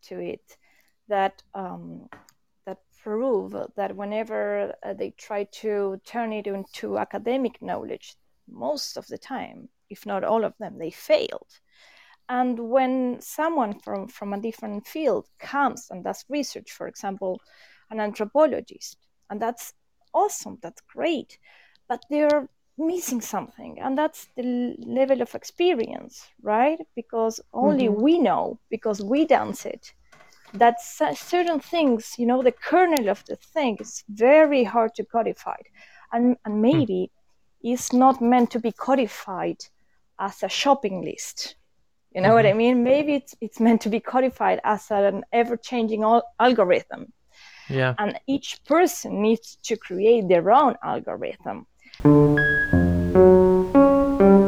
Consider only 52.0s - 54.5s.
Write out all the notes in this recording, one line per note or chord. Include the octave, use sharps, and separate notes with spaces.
D3
G#6
F2
F#3
C#4
G3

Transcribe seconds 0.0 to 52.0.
to it that um, that prove that whenever uh, they try to turn it into academic knowledge, most of the time, if not all of them, they failed. And when someone from, from a different field comes and does research, for example, an anthropologist, and that's awesome, that's great, but they're missing something, and that's the level of experience, right? Because only Mhm. we know, because we dance it, that certain things, you know, the kernel of the thing is very hard to codify, and and maybe it's not meant to be codified as a shopping list. You know what I mean? Maybe it's it's meant to be codified as an ever-changing al- algorithm Yeah. and each person needs to create their own algorithm.